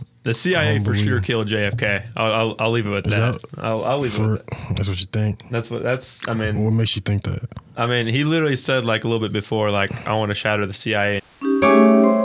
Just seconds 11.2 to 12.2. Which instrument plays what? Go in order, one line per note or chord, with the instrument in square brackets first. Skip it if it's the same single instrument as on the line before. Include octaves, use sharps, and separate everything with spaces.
[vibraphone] C#4 D#4 G4
[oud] G3 A3 G#4 [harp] C#5 D6
[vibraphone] C5 C6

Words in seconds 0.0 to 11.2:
The CIA for sure killed JFK. I'll, I'll, I'll leave it with Is that. that I'll, I'll leave it For with that. that's what you think. That's what. That's. I mean. What makes you think that? I mean. He literally said like a little bit before, like, I want to shatter the CIA